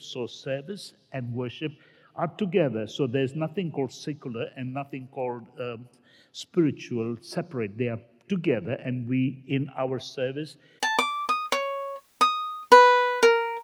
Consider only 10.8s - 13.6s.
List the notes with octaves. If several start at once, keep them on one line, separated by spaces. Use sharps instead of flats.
A5
D6
D#6
C#5
D#6
B4
A#4